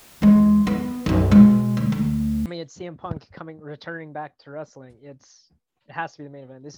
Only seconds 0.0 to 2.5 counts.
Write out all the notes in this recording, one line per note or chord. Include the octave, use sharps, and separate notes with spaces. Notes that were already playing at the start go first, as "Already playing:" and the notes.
E2 G#3
B3
B1 F#2
B2 G#3
D2
D2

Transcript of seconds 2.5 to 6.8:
mean, it's CM Punk coming returning back to wrestling. It's it has to be the main event. This